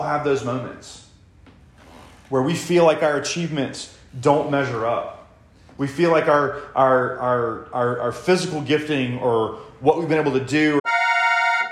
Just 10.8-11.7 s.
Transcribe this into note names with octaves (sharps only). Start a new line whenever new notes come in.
F5 F#5 A#5 F6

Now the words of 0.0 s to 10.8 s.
have those moments where we feel like our achievements don't measure up? We feel like our, our, our, our, our physical gifting or what we've been able to do